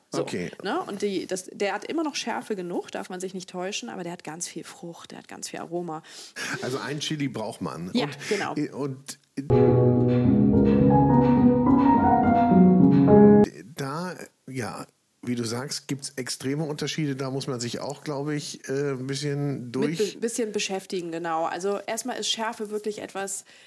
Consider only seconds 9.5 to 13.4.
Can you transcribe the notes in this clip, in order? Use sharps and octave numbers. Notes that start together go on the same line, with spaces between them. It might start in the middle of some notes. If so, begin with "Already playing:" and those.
Already playing: B2 G#4
B2
B2
C#2
C#2 A#4
B4
C#3
G#5
B3 A#5
B3
C#4 B5
A#5
A#3 F5
F#5
B3 F5
F#3
C#3
G#3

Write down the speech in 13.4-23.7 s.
da, ja, wie du sagst, gibt es extreme Unterschiede. Da muss man sich auch, glaube ich, äh, ein bisschen durch. Ein be bisschen beschäftigen, genau. Also erstmal ist Schärfe wirklich etwas,